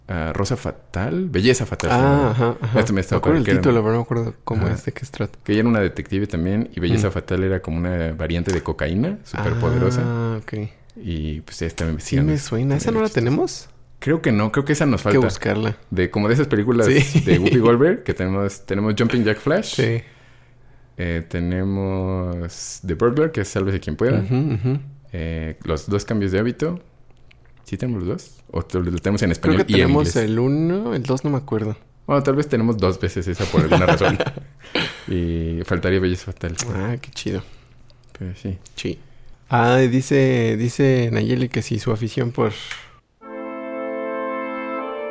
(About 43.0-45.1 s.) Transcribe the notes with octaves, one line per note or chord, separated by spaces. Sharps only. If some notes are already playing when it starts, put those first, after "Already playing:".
A3 C4 E4 A4 C5
A#3 D4 A4 D5